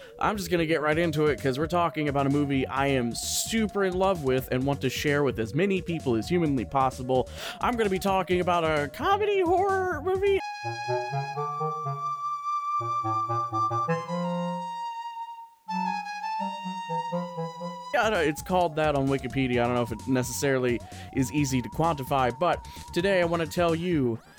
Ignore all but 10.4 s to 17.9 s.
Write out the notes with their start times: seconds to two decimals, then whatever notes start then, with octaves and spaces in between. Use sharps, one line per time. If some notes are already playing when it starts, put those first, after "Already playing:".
Already playing: G#5
10.64 A#2
10.89 B2
11.12 C#3
11.36 D3 D6
11.60 D#3
11.85 C#3
12.80 A#2
13.04 A2
13.29 A#2
13.52 A2 D6
13.70 A#2 D6
13.88 E3 C6
14.06 F3 B5
14.24 A#5
15.68 F#3 A5
15.86 G#5
16.05 G#5
16.22 A5
16.40 G3 A#5
16.65 F#3
16.89 E3
17.12 F3 B5
17.37 E3
17.60 F3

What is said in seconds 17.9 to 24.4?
It's called that on Wikipedia. I don't know if it necessarily is easy to quantify, but today I want to tell you